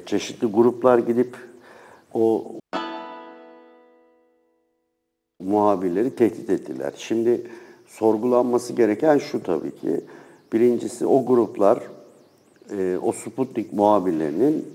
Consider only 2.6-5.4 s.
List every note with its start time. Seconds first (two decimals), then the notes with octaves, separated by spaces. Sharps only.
2.73 B3 E4 A4 B5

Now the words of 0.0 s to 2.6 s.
çeşitli gruplar gidip o